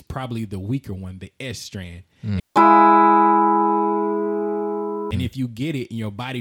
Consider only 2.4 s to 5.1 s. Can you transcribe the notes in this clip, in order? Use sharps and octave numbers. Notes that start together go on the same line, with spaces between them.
G#3 E4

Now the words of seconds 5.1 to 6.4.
mm-hmm. if you get it and your body